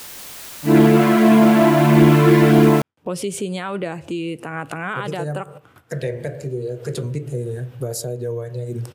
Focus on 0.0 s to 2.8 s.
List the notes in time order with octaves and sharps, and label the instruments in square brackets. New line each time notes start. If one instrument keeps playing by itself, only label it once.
[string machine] D3 A3 E4 F4